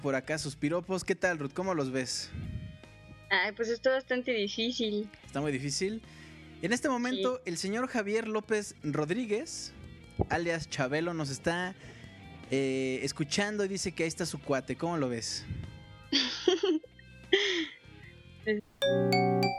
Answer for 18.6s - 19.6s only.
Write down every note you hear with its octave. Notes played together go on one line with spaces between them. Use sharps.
B2 F#3 C#4 G4 C#5
F#5
G5